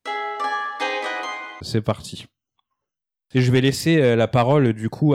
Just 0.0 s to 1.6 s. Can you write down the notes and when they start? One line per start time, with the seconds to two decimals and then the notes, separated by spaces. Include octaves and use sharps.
0.05 G#4 E5
0.40 D5 G#5
0.80 D#4 G#4 C5 G5
1.02 E4 D#5 F#5
1.23 C6